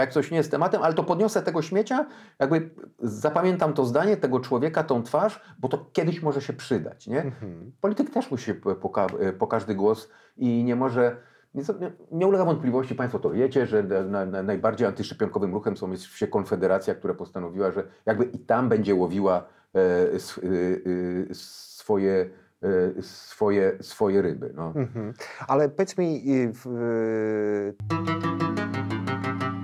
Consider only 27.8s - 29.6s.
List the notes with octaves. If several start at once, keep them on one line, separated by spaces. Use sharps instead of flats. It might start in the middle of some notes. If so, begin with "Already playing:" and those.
Already playing: G#2
E3
F#3
E3
E3 C#4
E3
A3
G#3
G#2 C3
A2
F#3
C3
C3 C#4
C3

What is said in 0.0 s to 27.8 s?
jak coś nie jest tematem, ale to podniosę tego śmiecia, jakby zapamiętam to zdanie, tego człowieka, tą twarz, bo to kiedyś może się przydać. Nie? Mhm. Polityk też musi po, ka- po każdy głos i nie może. Nie, ulega wątpliwości, Państwo to wiecie, że na, na, najbardziej antyszczepionkowym ruchem są jest się Konfederacja, która postanowiła, że jakby i tam będzie łowiła e, sw, e, e, swoje, e, swoje, swoje ryby. No. Mhm. Ale powiedz mi, y,